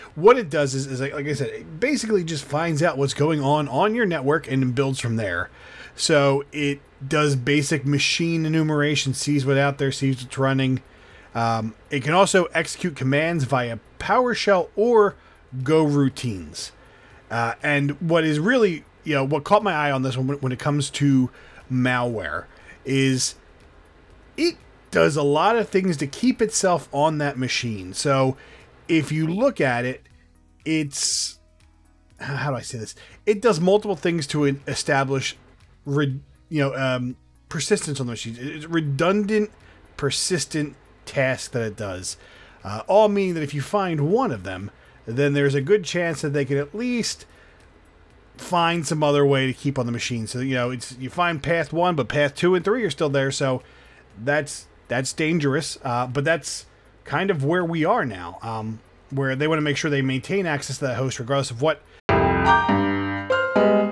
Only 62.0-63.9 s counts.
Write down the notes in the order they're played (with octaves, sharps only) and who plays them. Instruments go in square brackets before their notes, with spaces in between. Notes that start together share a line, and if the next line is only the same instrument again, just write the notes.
[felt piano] C2 F2
G5 A#5 D6 G6
G2
C5 F6
G3 G#3 B3